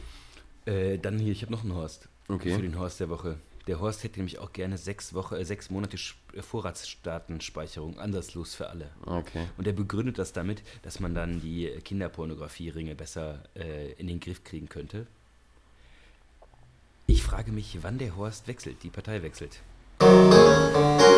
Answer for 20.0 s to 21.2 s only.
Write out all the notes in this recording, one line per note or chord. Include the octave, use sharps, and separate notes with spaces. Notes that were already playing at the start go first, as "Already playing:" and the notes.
C3 D#3 F#3
D#2 A2 A3 G#4 D#6
C#4
D3
C#4 F#4 A#4 G#5 C6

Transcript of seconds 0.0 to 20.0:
Äh, dann hier, ich habe noch einen Horst. Okay. Für den Horst der Woche. Der Horst hätte nämlich auch gerne sechs, Woche, äh, sechs Monate äh, Vorratsdatenspeicherung, ansatzlos für alle. Okay. Und er begründet das damit, dass man dann die Kinderpornografie-Ringe besser äh, in den Griff kriegen könnte. Ich frage mich, wann der Horst wechselt, die Partei wechselt.